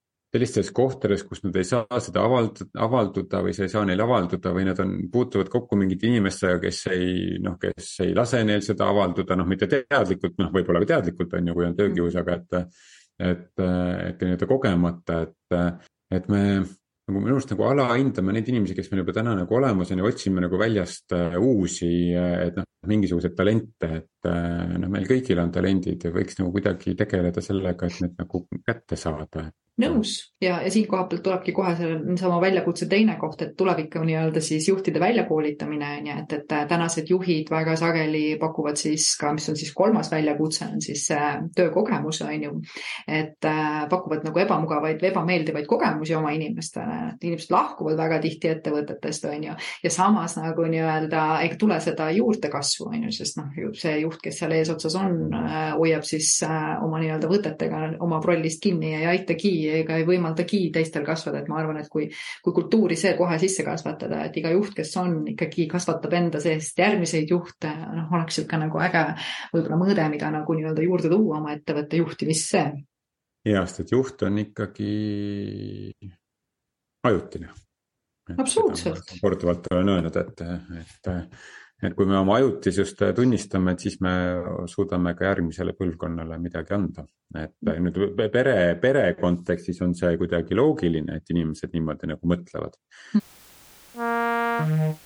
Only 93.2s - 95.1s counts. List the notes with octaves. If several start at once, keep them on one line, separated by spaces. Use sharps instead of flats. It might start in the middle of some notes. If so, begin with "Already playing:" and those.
A#3
D#3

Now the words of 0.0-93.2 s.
sellistes kohtades, kus nad ei saa seda avalduda, avalduda või sa ei saa neil avalduda või nad on, puutuvad kokku mingite inimestega, kes ei noh, kes ei lase neil seda avalduda, noh mitte teadlikult, noh võib-olla ka teadlikult on ju, kui on töökius, aga et. Et, et nii-öelda kogemata, et, et me nagu minu arust nagu alahindame neid inimesi, kes meil juba täna nagu olemas on ja otsime nagu väljast äh, uusi, äh, et noh, mingisuguseid talente, et äh, noh, meil kõigil on talendid ja võiks nagu kuidagi tegeleda sellega, et need nagu kätte saada nõus ja, ja siit koha pealt tulebki kohe selle sama väljakutse teine koht, et tuleb ikka nii-öelda siis juhtide väljakoolitamine on ju, et, et tänased juhid väga sageli pakuvad siis ka, mis on siis kolmas väljakutse, on siis töökogemus on ju. et äh, pakuvad nagu ebamugavaid või ebameeldivaid kogemusi oma inimestele, et inimesed lahkuvad väga tihti ettevõtetest on ju. ja samas nagu nii-öelda ei tule seda juurdekasvu on ju, sest noh, see juht kes seal eesotsas on, hoiab siis oma nii-öelda võtetega oma rollist kinni ja ei aitagi ega ei võimaldagi teistel kasvada, et ma arvan, et kui, kui kultuuri see kohe sisse kasvatada, et iga juht, kes on, ikkagi kasvatab enda seest järgmiseid juhte, noh, oleks niisugune nagu äge võib-olla mõõde, mida nagu nii-öelda juurde tuua oma ettevõtte juhtimisse. jah, sest et juht on ikkagi ajutine absoluutselt. korduvalt olen öelnud, et, et, et kui me oma ajutisust tunnistame, et siis me suudame ka järgmisele põlvkonnale midagi anda. et nüüd pere, pere kontekstis on see kuidagi loogiline, et inimesed niimoodi nagu mõtlevad mm.